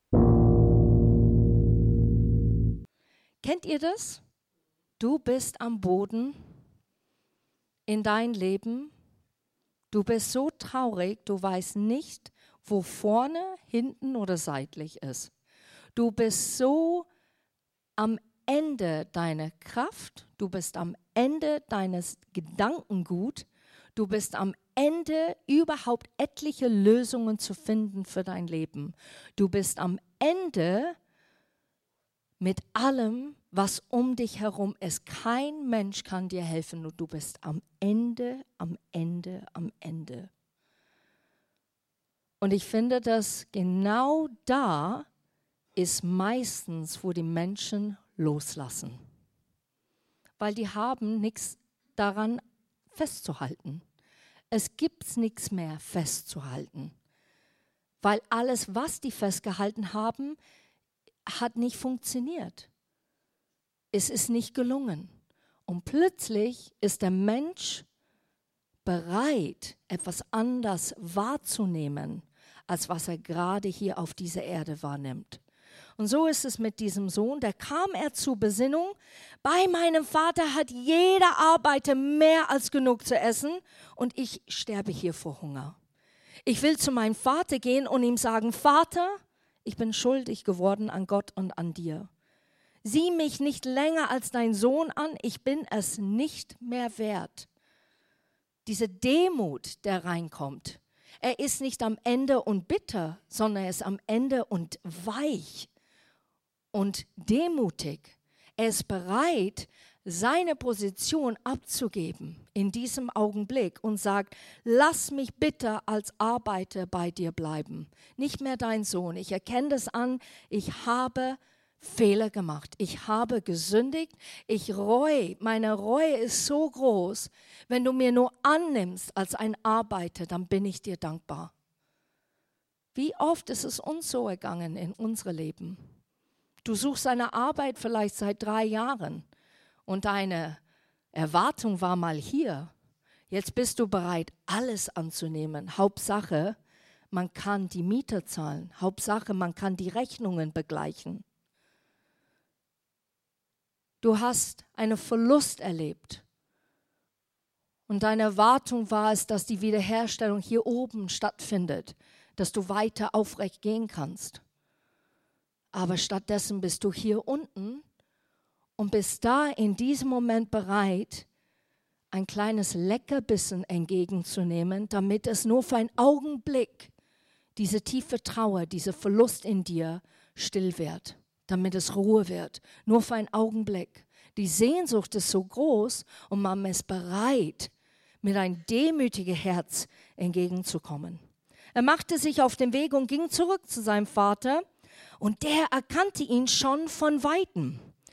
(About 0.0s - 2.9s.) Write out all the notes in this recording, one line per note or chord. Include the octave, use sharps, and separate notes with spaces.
A1 D#2 A#2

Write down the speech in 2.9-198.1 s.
Kennt ihr das? Du bist am Boden in dein Leben. Du bist so traurig, du weißt nicht, wo vorne, hinten oder seitlich ist. Du bist so am Ende deiner Kraft, du bist am Ende deines Gedankengut, du bist am Ende überhaupt etliche Lösungen zu finden für dein Leben. Du bist am Ende mit allem, was um dich herum ist. Kein Mensch kann dir helfen und du bist am Ende, am Ende, am Ende. Und ich finde, dass genau da ist meistens, wo die Menschen loslassen. Weil die haben nichts daran festzuhalten. Es gibt nichts mehr festzuhalten. Weil alles, was die festgehalten haben, hat nicht funktioniert. Es ist nicht gelungen. Und plötzlich ist der Mensch bereit, etwas anders wahrzunehmen als was er gerade hier auf dieser Erde wahrnimmt. Und so ist es mit diesem Sohn, da kam er zur Besinnung. Bei meinem Vater hat jeder Arbeiter mehr als genug zu essen und ich sterbe hier vor Hunger. Ich will zu meinem Vater gehen und ihm sagen, Vater, ich bin schuldig geworden an Gott und an dir. Sieh mich nicht länger als dein Sohn an, ich bin es nicht mehr wert. Diese Demut, der reinkommt, er ist nicht am Ende und bitter, sondern er ist am Ende und weich und demutig. Er ist bereit, seine Position abzugeben in diesem Augenblick und sagt, lass mich bitte als Arbeiter bei dir bleiben, nicht mehr dein Sohn. Ich erkenne das an, ich habe Fehler gemacht, ich habe gesündigt, ich reue, meine Reue ist so groß, wenn du mir nur annimmst als ein Arbeiter, dann bin ich dir dankbar. Wie oft ist es uns so ergangen in unserem Leben? Du suchst eine Arbeit vielleicht seit drei Jahren und deine Erwartung war mal hier. Jetzt bist du bereit, alles anzunehmen. Hauptsache, man kann die Miete zahlen. Hauptsache, man kann die Rechnungen begleichen. Du hast einen Verlust erlebt. Und deine Erwartung war es, dass die Wiederherstellung hier oben stattfindet, dass du weiter aufrecht gehen kannst. Aber stattdessen bist du hier unten und bist da in diesem Moment bereit, ein kleines Leckerbissen entgegenzunehmen, damit es nur für einen Augenblick diese tiefe Trauer, dieser Verlust in dir still wird, damit es Ruhe wird, nur für einen Augenblick. Die Sehnsucht ist so groß und man ist bereit, mit einem demütigen Herz entgegenzukommen. Er machte sich auf den Weg und ging zurück zu seinem Vater, und der erkannte ihn schon von weitem.